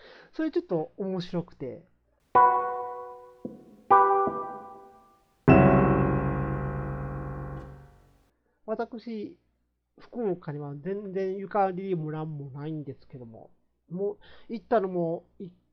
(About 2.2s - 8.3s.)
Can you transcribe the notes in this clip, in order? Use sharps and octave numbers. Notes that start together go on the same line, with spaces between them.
F#4 B4
G4 B4 G5
F#1 C2 C#4 E4 F#4 E7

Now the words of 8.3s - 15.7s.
私、福岡には全然ゆかりもなんもないんですけども、もう、行ったのも1